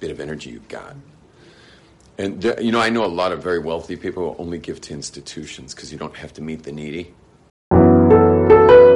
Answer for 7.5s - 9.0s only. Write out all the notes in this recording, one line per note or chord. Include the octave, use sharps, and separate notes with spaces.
F#2 E3 B3
A4
A4
B4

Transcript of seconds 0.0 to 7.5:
bit of energy you've got. And you know, I know a lot of very wealthy people who only give to institutions because you don't have to meet the needy.